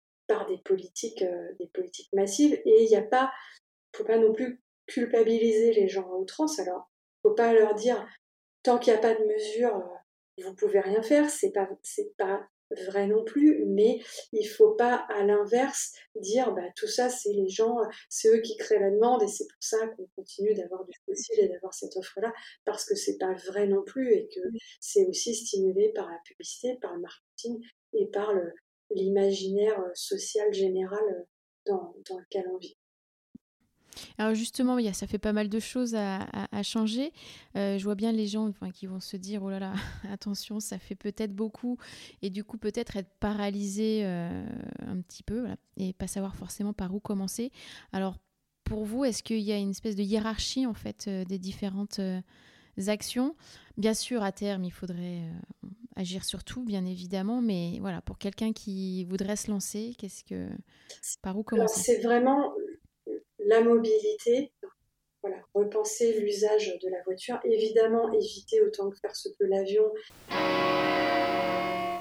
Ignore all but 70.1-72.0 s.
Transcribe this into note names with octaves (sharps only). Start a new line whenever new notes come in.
A#2 F#3 C#4 D#4 F4 C#5 B5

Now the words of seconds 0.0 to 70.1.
par des politiques, euh, des politiques massives. Et il n'y a pas, faut pas non plus culpabiliser les gens à outrance. Alors, faut pas leur dire tant qu'il n'y a pas de mesure, euh, vous pouvez rien faire. C'est pas, c'est pas vrai non plus, mais il faut pas à l'inverse dire bah tout ça c'est les gens, c'est eux qui créent la demande et c'est pour ça qu'on continue d'avoir du fossile et d'avoir cette offre là parce que c'est pas vrai non plus et que c'est aussi stimulé par la publicité, par le marketing et par le, l'imaginaire euh, social général euh, dans, lequel on vit. Alors justement, ça fait pas mal de choses à, changer. Euh, je vois bien les gens enfin, qui vont se dire, oh là là, attention, ça fait peut-être beaucoup, et du coup peut-être être paralysé un petit peu, et pas savoir forcément par où commencer. Alors pour vous, est-ce qu'il y a une espèce de hiérarchie en fait des différentes actions. Bien sûr, à terme, il faudrait euh, agir sur tout, bien évidemment, mais voilà, pour quelqu'un qui voudrait se lancer, qu'est-ce que, par où commencer? C'est vraiment la mobilité. Voilà, repenser l'usage de la voiture, évidemment éviter autant que faire se peut l'avion